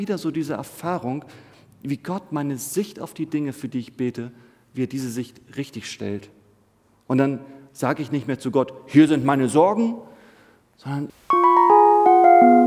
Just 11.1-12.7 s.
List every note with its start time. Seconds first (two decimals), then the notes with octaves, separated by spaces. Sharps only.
11.30 F4 C#6
11.44 B5
11.57 A#5
11.70 G#4 G#5
12.06 F4 F#5
12.24 F5
12.42 B3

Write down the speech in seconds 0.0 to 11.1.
wieder so diese Erfahrung, wie Gott meine Sicht auf die Dinge, für die ich bete, wie er diese Sicht richtig stellt. Und dann sage ich nicht mehr zu Gott, hier sind meine Sorgen, sondern